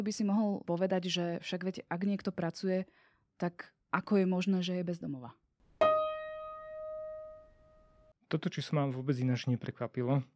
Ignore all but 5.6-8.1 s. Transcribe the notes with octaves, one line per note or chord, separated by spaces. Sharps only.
D#5 D#6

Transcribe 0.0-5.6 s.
by si mohol povedať, že však veď ak niekto pracuje, tak ako je možné, že je bezdomová?